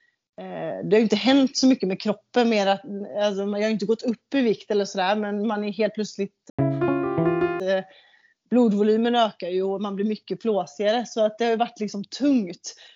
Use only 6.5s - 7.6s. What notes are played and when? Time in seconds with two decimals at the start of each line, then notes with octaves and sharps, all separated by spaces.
6.59 C#3 E4
6.81 F4
6.88 C#4
7.03 G4
7.18 E3
7.25 F4
7.41 F4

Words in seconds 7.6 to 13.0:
eh, blodvolymen ökar ju och man blir mycket flåsigare så att det har varit liksom tungt.